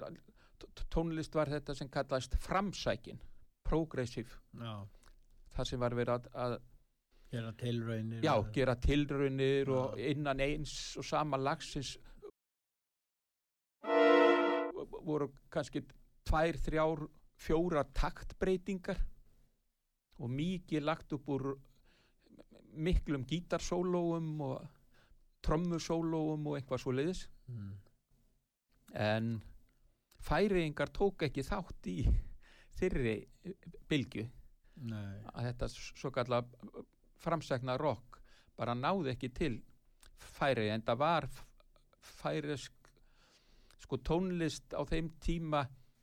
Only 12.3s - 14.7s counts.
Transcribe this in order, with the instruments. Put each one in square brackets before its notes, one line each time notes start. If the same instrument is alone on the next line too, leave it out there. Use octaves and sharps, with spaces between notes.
[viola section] D4 F4 A#4 B4 E5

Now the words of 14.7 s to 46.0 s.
voru kannski tvær, þrjár, fjóra taktbreytingar og mikið lagt upp úr miklum gítarsólóum og trommusólóum og eitthvað svo leiðis Mm. en færiðingar tók ekki þátt í þyrri bylgju Nei. að þetta svo kalla framsækna rock bara náði ekki til færi en það var færisk sko tónlist á þeim tíma